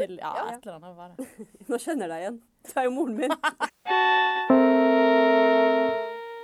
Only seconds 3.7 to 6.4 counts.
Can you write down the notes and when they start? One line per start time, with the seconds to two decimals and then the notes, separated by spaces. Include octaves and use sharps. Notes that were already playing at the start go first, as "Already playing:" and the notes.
3.87 F#4 A5
4.50 A3 C4 A#4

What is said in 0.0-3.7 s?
til Ja, Ja. et eller annet var det. Nå kjenner jeg deg igjen. Du er jo moren min.